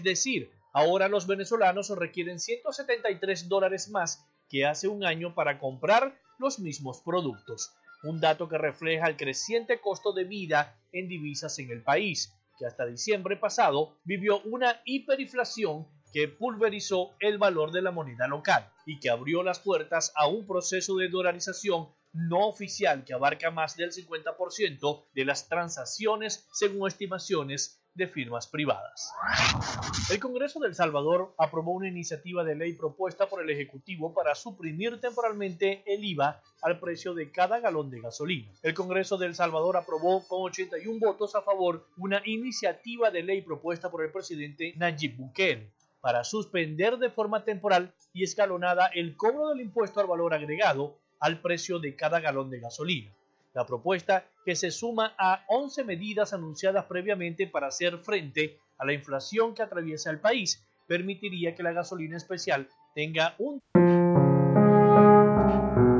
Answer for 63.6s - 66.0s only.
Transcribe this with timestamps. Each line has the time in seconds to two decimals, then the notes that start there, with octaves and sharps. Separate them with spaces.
63.75 F3
64.15 C#3
64.56 G#3 G#4
64.96 G#3
65.36 C2
65.76 B2